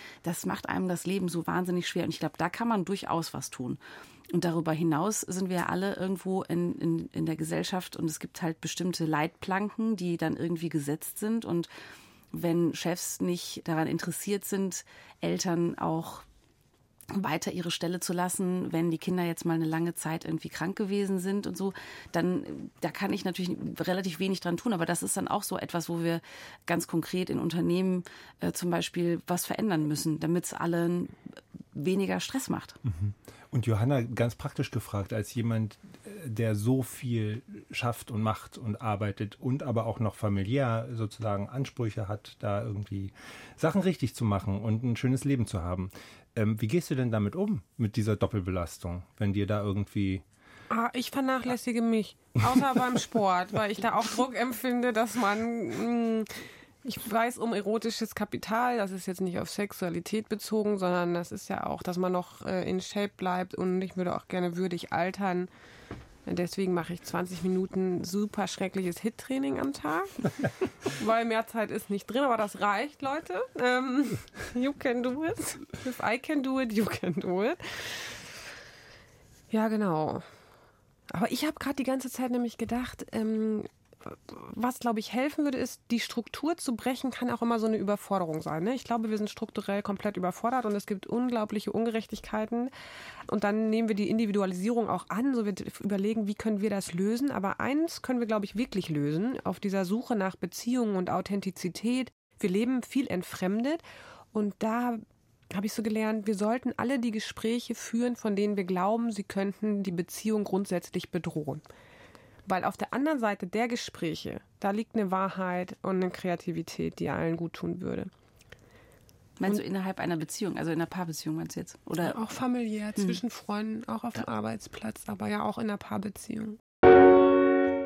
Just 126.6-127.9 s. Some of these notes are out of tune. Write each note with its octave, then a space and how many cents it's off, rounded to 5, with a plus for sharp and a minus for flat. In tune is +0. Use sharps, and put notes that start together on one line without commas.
C#4 +0 F#4 +0 A#4 -35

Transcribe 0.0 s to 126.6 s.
das macht einem das Leben so wahnsinnig schwer. Und ich glaube, da kann man durchaus was tun. Und darüber hinaus sind wir alle irgendwo in, in, in der Gesellschaft und es gibt halt bestimmte Leitplanken, die dann irgendwie gesetzt sind. Und wenn Chefs nicht daran interessiert sind, Eltern auch weiter ihre Stelle zu lassen, wenn die Kinder jetzt mal eine lange Zeit irgendwie krank gewesen sind und so, dann da kann ich natürlich relativ wenig dran tun. Aber das ist dann auch so etwas, wo wir ganz konkret in Unternehmen äh, zum Beispiel was verändern müssen, damit es allen weniger Stress macht. Mhm. Und Johanna, ganz praktisch gefragt, als jemand, äh, der so viel schafft und macht und arbeitet und aber auch noch familiär sozusagen Ansprüche hat, da irgendwie Sachen richtig zu machen und ein schönes Leben zu haben. Ähm, wie gehst du denn damit um, mit dieser Doppelbelastung, wenn dir da irgendwie Ah, ich vernachlässige mich, außer beim Sport, weil ich da auch Druck empfinde, dass man mh, mm, ich weiß um erotisches Kapital, das ist jetzt nicht auf Sexualität bezogen, sondern das ist ja auch, dass man noch äh, in Shape bleibt und ich würde auch gerne würdig altern. Deswegen mache ich 20 Minuten super schreckliches Hit-Training am Tag, weil mehr Zeit ist nicht drin, aber das reicht, Leute. Ähm, you can do it. If I can do it, you can do it. Ja, genau. Aber ich habe gerade die ganze Zeit nämlich gedacht, ähm, was, glaube ich, helfen würde, ist, die Struktur zu brechen, kann auch immer so eine Überforderung sein. Ne? Ich glaube, wir sind strukturell komplett überfordert und es gibt unglaubliche Ungerechtigkeiten. Und dann nehmen wir die Individualisierung auch an, so wir überlegen, wie können wir das lösen. Aber eins können wir, glaube ich, wirklich lösen, auf dieser Suche nach Beziehungen und Authentizität. Wir leben viel entfremdet und da habe ich so gelernt, wir sollten alle die Gespräche führen, von denen wir glauben, sie könnten die Beziehung grundsätzlich bedrohen. Weil auf der anderen Seite der Gespräche, da liegt eine Wahrheit und eine Kreativität, die allen gut tun würde. Meinst und du innerhalb einer Beziehung, also in einer Paarbeziehung meinst du jetzt? Oder? Auch familiär, hm. zwischen Freunden, auch auf dem Arbeitsplatz, aber ja auch in einer Paarbeziehung.